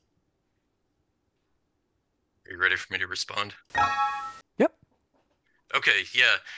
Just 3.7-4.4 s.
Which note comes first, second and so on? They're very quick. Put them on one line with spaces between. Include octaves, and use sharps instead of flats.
A#6 G#5 E6 C#6